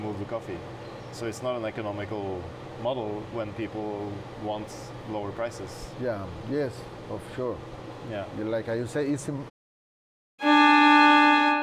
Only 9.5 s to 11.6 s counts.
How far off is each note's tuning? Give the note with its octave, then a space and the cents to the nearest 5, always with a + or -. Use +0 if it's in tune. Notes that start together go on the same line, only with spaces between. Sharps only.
D4 +15 G#5 +0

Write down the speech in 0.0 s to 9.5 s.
move the coffee. So it's not an economical model when people want lower prices. yeah, yes, of sure. Yeah. Like you say, it's,